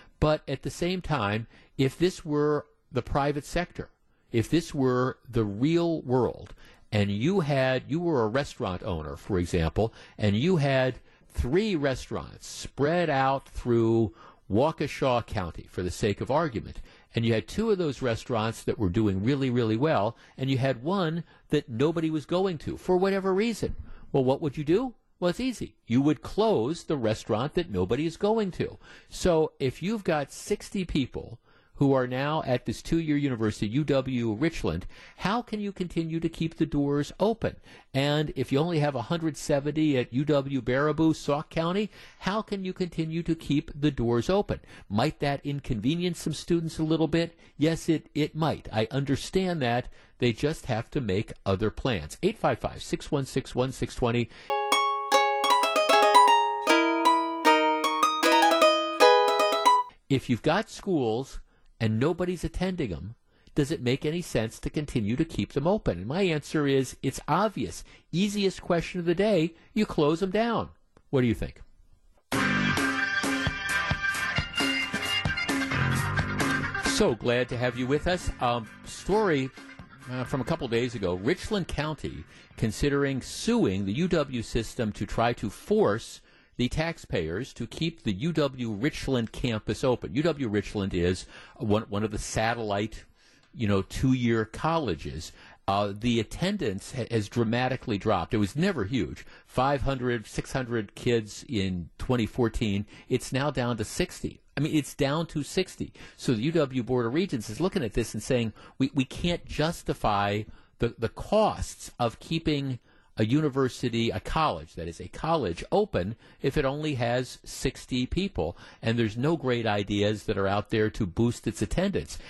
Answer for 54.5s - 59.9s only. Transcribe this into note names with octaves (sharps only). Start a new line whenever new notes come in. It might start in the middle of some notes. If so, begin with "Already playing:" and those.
Already playing: G#4 C#5
C#6
G#4 C#5
C#6
B5
E5
D#5
G#4 C#5 E5
D#5
B5
A#5
E4 A#4 D#5
B5
D#4 A#4 D#5
C#6
D#6
E4 B4 D#5
A#5
G#5
E5
D#5
G#4 B4 D#5
E5
D#5
E5
B5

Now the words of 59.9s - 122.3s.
If you've got schools and nobody's attending them, does it make any sense to continue to keep them open? And my answer is it's obvious. Easiest question of the day, you close them down. What do you think? So glad to have you with us. Um, story uh, from a couple days ago Richland County considering suing the UW system to try to force the taxpayers to keep the UW Richland campus open. UW Richland is one, one of the satellite you know, two year colleges, uh, the attendance ha- has dramatically dropped. It was never huge 500, 600 kids in 2014. It's now down to 60. I mean, it's down to 60. So the UW Board of Regents is looking at this and saying, we, we can't justify the, the costs of keeping a university, a college, that is a college open if it only has 60 people and there's no great ideas that are out there to boost its attendance.